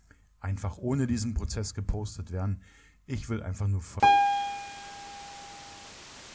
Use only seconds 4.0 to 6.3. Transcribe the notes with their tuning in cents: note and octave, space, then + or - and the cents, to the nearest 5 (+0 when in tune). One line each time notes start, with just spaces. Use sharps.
G5 +45